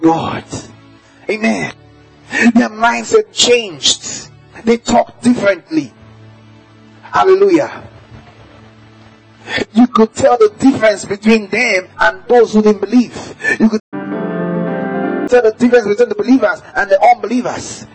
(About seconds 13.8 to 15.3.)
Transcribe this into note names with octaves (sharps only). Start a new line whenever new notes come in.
D3 G3
F3 A3
F3
F3 A3
G3 C4
F4
A3 D4